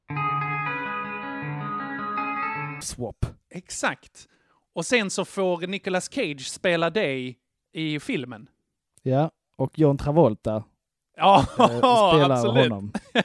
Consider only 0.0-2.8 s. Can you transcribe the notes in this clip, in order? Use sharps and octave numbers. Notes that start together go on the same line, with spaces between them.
D3
G#4
D3
G#4
D3
C#4 B4
G#3
G#3
C#4
D3
G#3
C#4
G#3
C#4 G#4
C#4
A4
D3